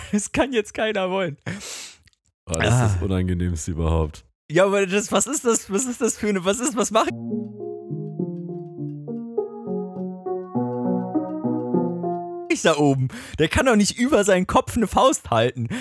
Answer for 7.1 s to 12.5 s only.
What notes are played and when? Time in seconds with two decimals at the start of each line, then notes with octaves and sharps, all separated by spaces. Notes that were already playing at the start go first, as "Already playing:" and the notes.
Already playing: A#2
7.30 G#3
7.60 F4
7.90 D#3
8.19 F3
8.49 F4
8.78 D3
9.08 A#3
9.37 G#4
9.67 F#3
9.96 F#3
10.26 F#4
10.55 B2
10.85 F#3
11.14 D#4
11.44 B2
11.74 F3
12.03 F4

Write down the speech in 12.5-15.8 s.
ich da oben? Der kann doch nicht über seinen Kopf eine Faust halten.